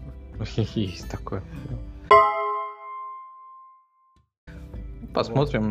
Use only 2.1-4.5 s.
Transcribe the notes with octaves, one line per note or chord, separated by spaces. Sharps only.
G#4 E5 C6